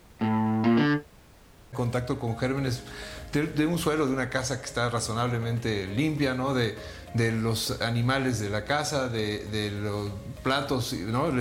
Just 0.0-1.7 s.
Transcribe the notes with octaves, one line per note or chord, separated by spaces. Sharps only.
A2
A#2
D3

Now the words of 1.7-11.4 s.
contacto con gérmenes de, de un suelo, de una casa que está razonablemente limpia, ¿no? de, de los animales de la casa, de, de los platos, ¿no? Le